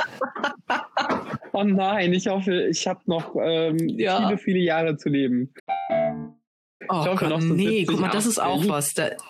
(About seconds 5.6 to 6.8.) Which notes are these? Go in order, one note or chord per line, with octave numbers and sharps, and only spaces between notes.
F5 G5
D#2 D3 F3 A#3 D#4 E5 F#5